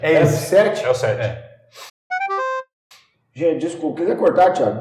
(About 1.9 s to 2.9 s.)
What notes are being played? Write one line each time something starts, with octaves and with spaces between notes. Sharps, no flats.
F#5
G5
G4
C5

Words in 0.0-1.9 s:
É, é 7? É o 7. É.